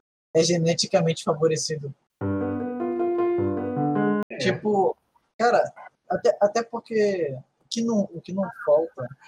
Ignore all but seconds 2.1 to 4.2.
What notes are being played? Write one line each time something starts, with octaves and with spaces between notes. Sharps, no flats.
G2
B3
B3
F4
F4
F4
G2
B3
D3
G#3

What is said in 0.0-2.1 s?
é geneticamente favorecido.